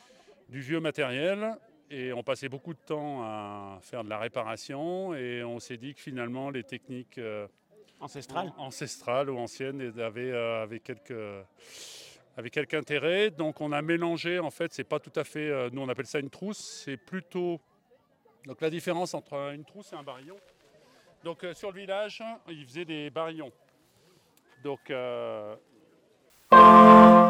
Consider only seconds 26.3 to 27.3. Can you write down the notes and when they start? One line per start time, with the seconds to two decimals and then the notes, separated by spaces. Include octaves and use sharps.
26.52 F3 A3 C5 C6 D6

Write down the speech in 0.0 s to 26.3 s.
Du vieux matériel. Et on passait beaucoup de temps à faire de la réparation. Et on s'est dit que finalement, les techniques euh, Ancestral. ancestrales ou anciennes avaient, euh, avaient quelques avec quelque intérêt. Donc on a mélangé, en fait, c'est pas tout à fait, euh, nous on appelle ça une trousse, c'est plutôt. Donc la différence entre une trousse et un barillon. Donc euh, sur le village, ils faisaient des barillons. Donc euh,